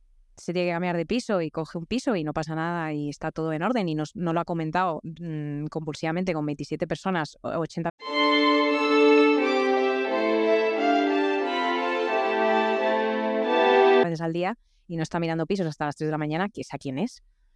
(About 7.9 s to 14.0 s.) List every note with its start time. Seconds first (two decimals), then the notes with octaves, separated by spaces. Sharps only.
8.05 D4 A4 C6
8.73 D4 A4 E6
9.40 C4 G4 D6
9.75 E5
10.08 A3 E4 A4 C5
10.42 E5
10.75 D4 G4 F5
11.09 A5
11.43 C4 F4 A4 B5
11.77 A5
12.11 A3 E4 G4
12.44 A5
12.79 A3 C4 E4
13.46 B3 E4 G4 A5